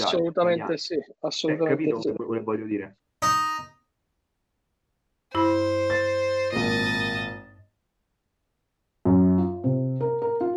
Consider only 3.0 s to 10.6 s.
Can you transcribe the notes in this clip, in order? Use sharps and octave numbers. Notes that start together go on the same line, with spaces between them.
D#4
G2 E4 C5 B5
A6
G#1 A#2 D#5 A5
F#2
F4
C3
A#4
A#4
F4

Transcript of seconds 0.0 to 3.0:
Assolutamente sì, assolutamente eh, capito sì. quello che voglio dire.